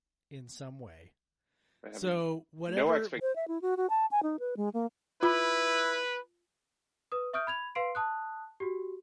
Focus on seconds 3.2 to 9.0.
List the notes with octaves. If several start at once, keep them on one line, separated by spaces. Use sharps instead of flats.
C5
E5
E4
F#4
F#4
A5
G#5
D#4
B4
G#3
A#3
E4 F4 B4 B5
B4 D#6
E5 C#6 D#6 F6 G6 D7
B5 G#6 F7
B4 F5 C6 C7 D7
A5 D#6 F#6
F#4 G4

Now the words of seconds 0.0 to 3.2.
in some way. So whatever, expectation.